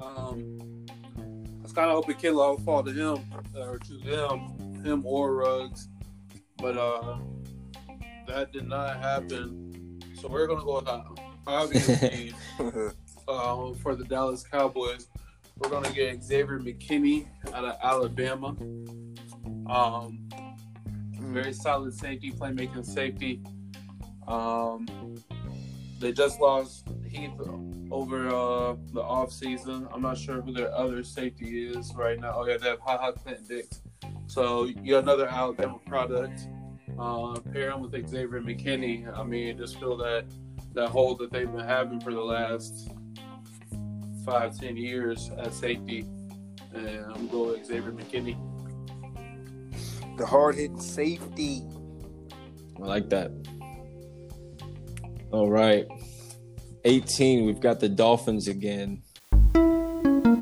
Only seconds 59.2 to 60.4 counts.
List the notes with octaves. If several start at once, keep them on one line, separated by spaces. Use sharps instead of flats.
G#1
E4
C#4
A#3